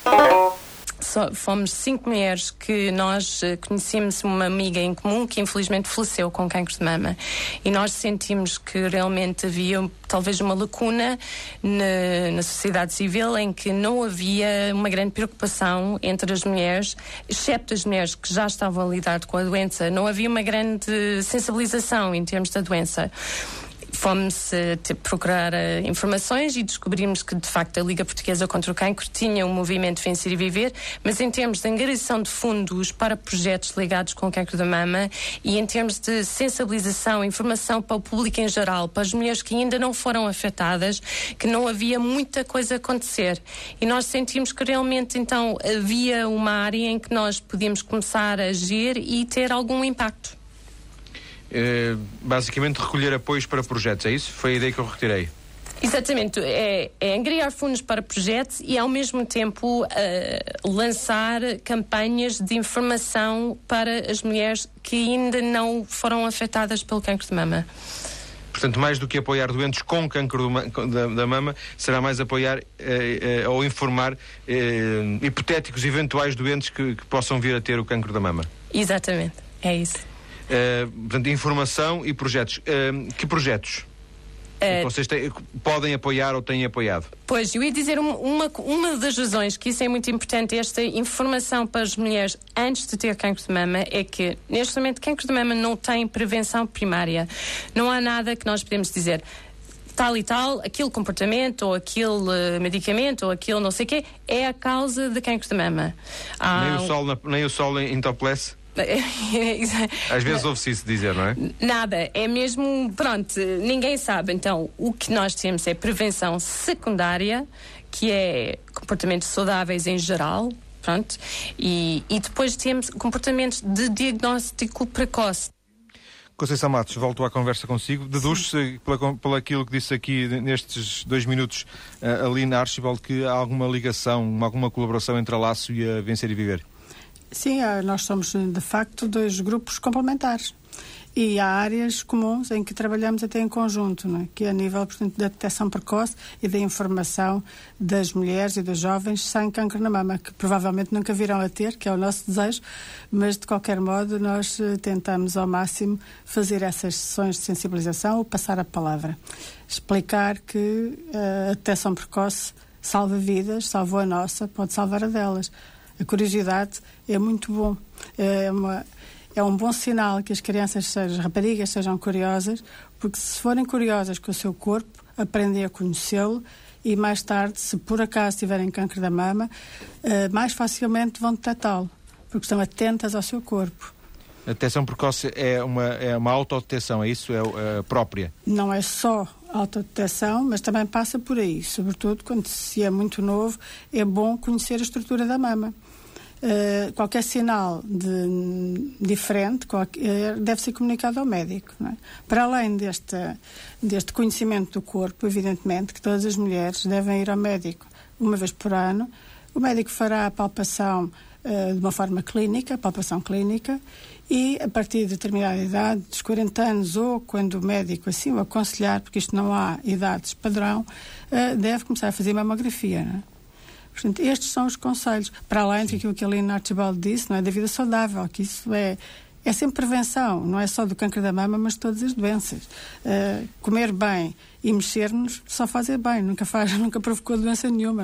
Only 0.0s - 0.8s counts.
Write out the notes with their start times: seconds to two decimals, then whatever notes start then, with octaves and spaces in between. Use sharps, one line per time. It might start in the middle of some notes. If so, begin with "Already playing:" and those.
0.06 B3
0.12 G#3
0.18 D4
0.24 C3
0.30 F#3